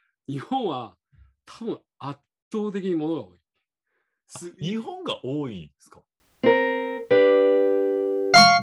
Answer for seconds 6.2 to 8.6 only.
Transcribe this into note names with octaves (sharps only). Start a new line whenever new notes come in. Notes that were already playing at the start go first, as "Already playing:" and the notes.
C4 A#4
D4 G4 B4
F5 C6 C#6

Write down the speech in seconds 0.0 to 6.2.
日本は多分圧倒的に物が多い。日本が多いんですか？